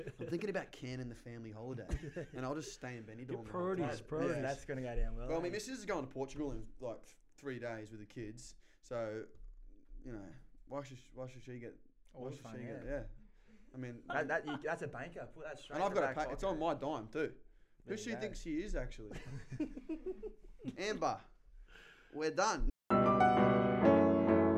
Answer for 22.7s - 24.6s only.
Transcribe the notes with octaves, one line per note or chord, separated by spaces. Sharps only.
C#2 B2 G3 E6
D6
F#5
C#2 B2 G3
F#2 E3 A3 C#4
F#2 E3 A3 C#4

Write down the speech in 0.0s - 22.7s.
I'm thinking about canning the family holiday, and I'll just stay in Benidorm. priorities, priorities. Yeah. that's going to go down well. Well, I eh? mean, Mrs. is going to Portugal in like three days with the kids, so you know why should why should she get? Why should fun, she get? yeah. I mean, that, that you, that's a banker. Put that straight. and I've the got a back pack. It's pocket. on my dime too. There Who you she go. thinks she is actually? Amber. We're done.